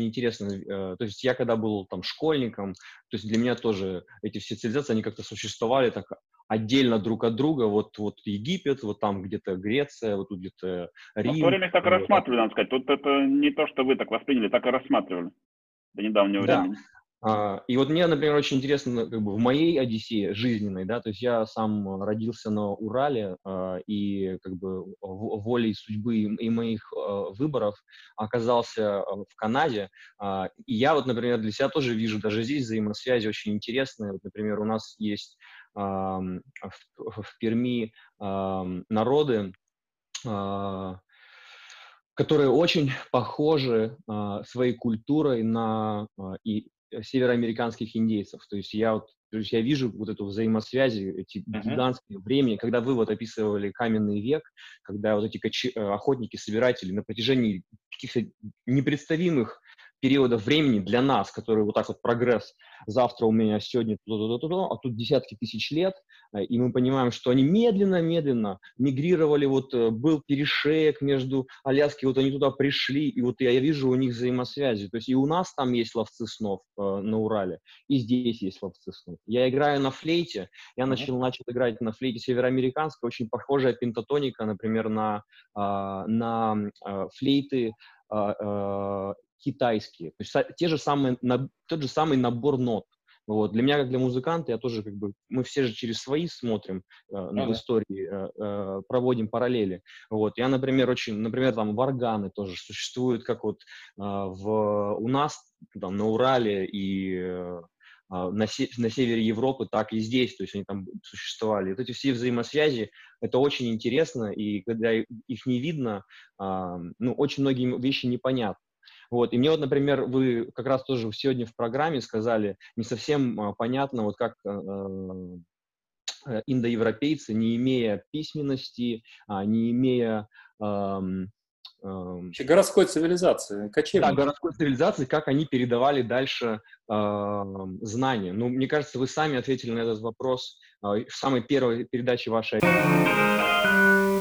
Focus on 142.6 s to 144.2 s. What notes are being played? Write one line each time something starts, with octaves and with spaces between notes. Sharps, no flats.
F3 D#4 F#4
D3 F3 C4 D#4
G#3 D#4 G#4 A#4 C5
D#5 F5 F#5 C6
G3 F#6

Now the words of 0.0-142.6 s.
интересно. Э, то есть я когда был там школьником, то есть для меня тоже эти все цивилизации, они как-то существовали так отдельно друг от друга. Вот, вот Египет, вот там где-то Греция, вот тут где-то Рим. Но в то время так и рассматривали, надо сказать. Тут это не то, что вы так восприняли, так и рассматривали до недавнего да. времени. А, и вот мне, например, очень интересно, как бы в моей Одиссее жизненной, да, то есть я сам родился на Урале, а, и как бы волей судьбы и моих а, выборов оказался в Канаде. И я вот, например, для себя тоже вижу даже здесь взаимосвязи очень интересные. Вот, например, у нас есть в Перми народы, которые очень похожи своей культурой на и Э, североамериканских индейцев. То есть я вот то есть я вижу вот эту взаимосвязь, эти uh-huh. гигантские времени, когда вы вот описывали каменный век, когда вот эти кочи, э, охотники-собиратели на протяжении каких-то непредставимых периода времени для нас, который вот так вот прогресс, завтра у меня сегодня, а тут десятки тысяч лет, э, и мы понимаем, что они медленно-медленно мигрировали, вот э, был перешеек между Аляски, вот они туда пришли, и вот я, я вижу у них взаимосвязи, то есть и у нас там есть ловцы снов э, на Урале, и здесь есть ловцы снов. Я играю на флейте, я начал, начал играть на флейте североамериканской, очень похожая пентатоника, например, на, э, на э, флейты китайские, то есть те же самые, тот же самый набор нот. Вот. Для меня, как для музыканта, я тоже как бы, мы все же через свои смотрим э, на ага. истории, э, э, проводим параллели. Вот. Я, например, очень, например, там варганы тоже существуют, как вот э, в, у нас там на Урале и э, на, се, на севере Европы, так и здесь, то есть они там существовали. Вот эти все взаимосвязи, это очень интересно, и когда их не видно, э, ну, очень многие вещи непонятны. Вот. И мне вот, например, вы как раз тоже сегодня в программе сказали, не совсем а, понятно, вот как э, э, индоевропейцы, не имея письменности, а, не имея Вообще городской цивилизации, кочевник. Да, городской цивилизации, как они передавали дальше э, знания. Ну, мне кажется, вы сами ответили на этот вопрос э, в самой первой передаче вашей